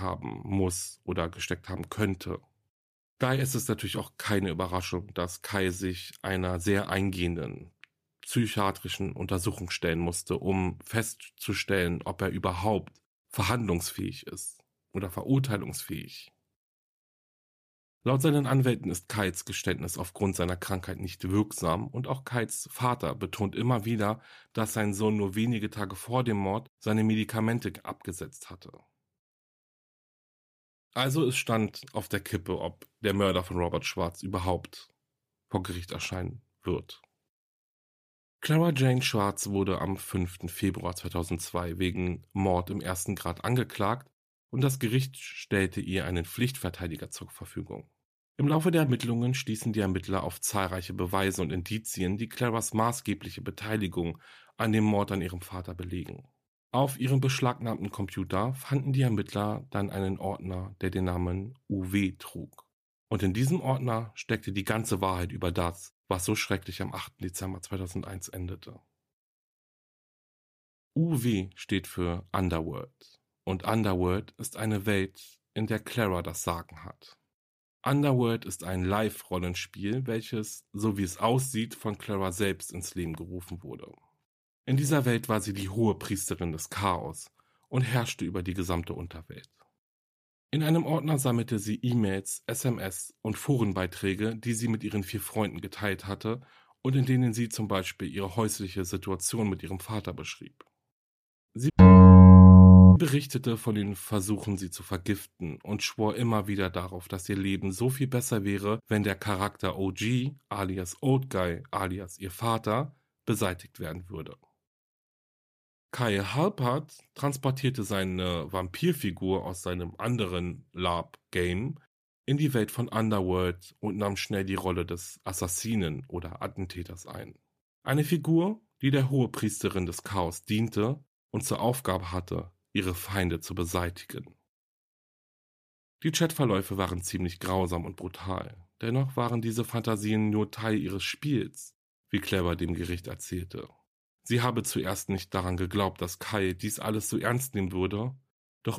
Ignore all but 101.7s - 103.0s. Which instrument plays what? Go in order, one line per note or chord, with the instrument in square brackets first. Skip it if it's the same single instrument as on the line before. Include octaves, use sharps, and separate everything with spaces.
[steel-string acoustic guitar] F#2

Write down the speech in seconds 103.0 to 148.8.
berichtete von den Versuchen, sie zu vergiften und schwor immer wieder darauf, dass ihr Leben so viel besser wäre, wenn der Charakter OG alias Old Guy alias ihr Vater beseitigt werden würde. Kyle Halpert transportierte seine Vampirfigur aus seinem anderen LARP-Game in die Welt von Underworld und nahm schnell die Rolle des Assassinen oder Attentäters ein. Eine Figur, die der Hohepriesterin des Chaos diente und zur Aufgabe hatte, ihre Feinde zu beseitigen. Die Chatverläufe waren ziemlich grausam und brutal. Dennoch waren diese Fantasien nur Teil ihres Spiels, wie Clever dem Gericht erzählte. Sie habe zuerst nicht daran geglaubt, dass Kai dies alles so ernst nehmen würde, doch